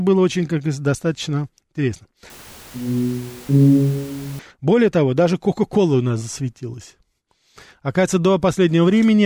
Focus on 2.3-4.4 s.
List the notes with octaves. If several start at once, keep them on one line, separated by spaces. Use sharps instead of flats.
B2
C#3